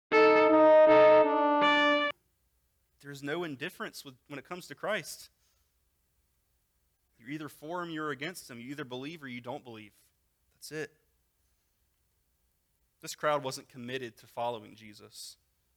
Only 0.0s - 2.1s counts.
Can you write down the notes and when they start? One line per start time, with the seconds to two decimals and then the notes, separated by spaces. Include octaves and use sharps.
0.12 D#4 A4
0.50 D#4
0.87 D#4 A4
1.25 D4
1.62 D5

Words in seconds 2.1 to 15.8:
There's no indifference when it comes to Christ. You're either for him, you're against him. You either believe or you don't believe. That's it. This crowd wasn't committed to following Jesus.